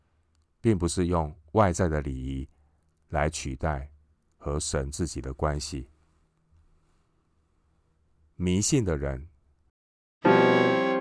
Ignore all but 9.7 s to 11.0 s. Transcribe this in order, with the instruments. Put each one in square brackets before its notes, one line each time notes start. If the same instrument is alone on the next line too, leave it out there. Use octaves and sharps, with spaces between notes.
[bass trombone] B2 [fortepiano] F3 G3 [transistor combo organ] C4 G4 C5 [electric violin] E4 C#5